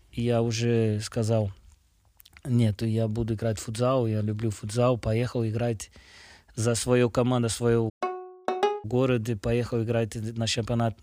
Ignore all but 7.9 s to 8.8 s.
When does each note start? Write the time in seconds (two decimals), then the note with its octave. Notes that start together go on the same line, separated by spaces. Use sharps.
8.03 F#4
8.48 F#4
8.63 G#4